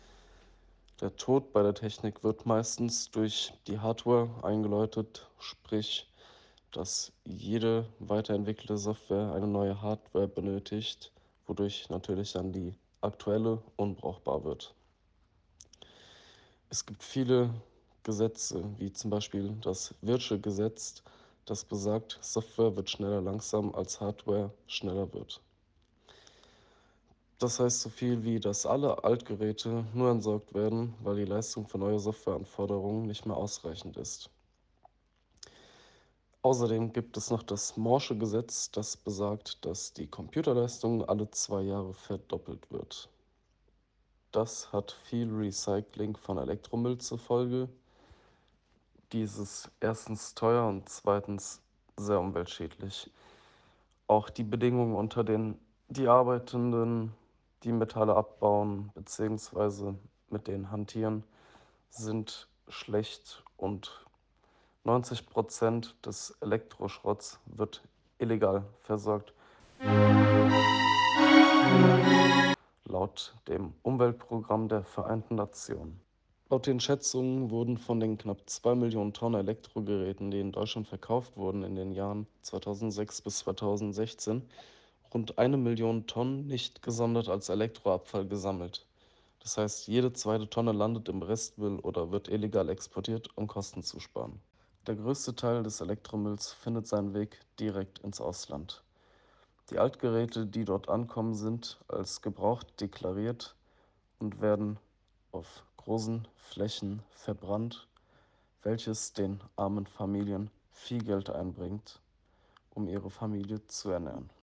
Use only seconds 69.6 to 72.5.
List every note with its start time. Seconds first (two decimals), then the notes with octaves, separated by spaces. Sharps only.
69.78 G#2 C4
70.47 A#5 B5
71.13 C#4 D#4 F#5 C#6
71.61 C3 F#3
72.00 C#4 G#5 B5 A#6